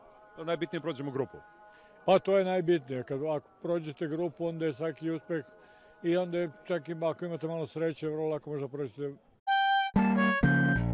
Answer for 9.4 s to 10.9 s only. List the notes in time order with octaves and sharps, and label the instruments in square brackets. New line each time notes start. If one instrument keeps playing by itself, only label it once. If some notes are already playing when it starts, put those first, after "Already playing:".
[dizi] G5
[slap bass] G3 A#3 [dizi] A5
[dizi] C#5
[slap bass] C#3 F3 A#3 [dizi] G6
[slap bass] A#1